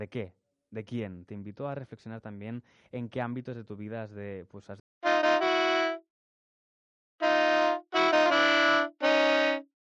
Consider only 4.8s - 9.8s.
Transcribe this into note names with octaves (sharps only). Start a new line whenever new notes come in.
D#4 F4
D#4 F4
E4 F#4
D#4 F4
E4 F#4
D#4 F4
F4
D4 E4
C#4 D#4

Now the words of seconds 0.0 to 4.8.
¿De qué? ¿De quién? Te invito a reflexionar también en qué ámbitos de tu vida has de, pues, has